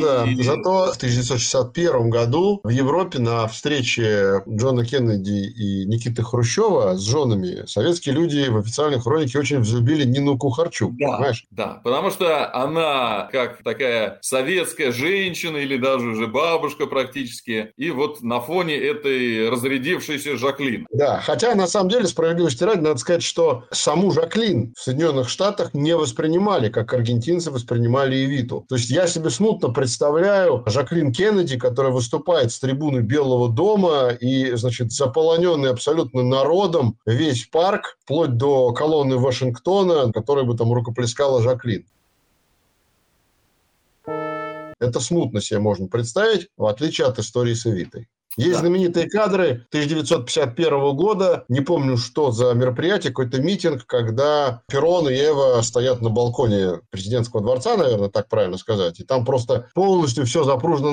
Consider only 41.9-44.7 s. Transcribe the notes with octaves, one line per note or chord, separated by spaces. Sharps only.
D#3 A4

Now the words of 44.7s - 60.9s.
Это смутно себе можно представить, в отличие от истории с Эвитой. Есть да. знаменитые кадры 1951 года, не помню, что за мероприятие, какой-то митинг, когда Перрон и Эва стоят на балконе президентского дворца, наверное, так правильно сказать, и там просто полностью все запружено